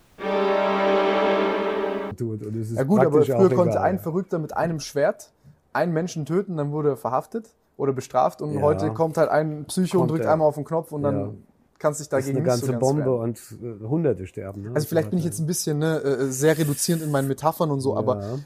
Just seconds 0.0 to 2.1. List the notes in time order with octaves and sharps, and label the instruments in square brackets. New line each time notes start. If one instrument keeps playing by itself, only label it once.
[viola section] G3 G#3 C#4 D#4 E4 A4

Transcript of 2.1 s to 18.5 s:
tot. Und es ist Ja gut, aber früher auch konnte egal. ein Verrückter mit einem Schwert einen Menschen töten, dann wurde er verhaftet oder bestraft und Ja. heute kommt halt ein Psycho und Kommt drückt er. einmal auf den Knopf und dann Ja. Kannst dich das ist dagegen eine ganze so Bombe und äh, Hunderte sterben. Ne? Also vielleicht bin ich jetzt ein bisschen ne, äh, sehr reduzierend in meinen Metaphern und so, aber Ja.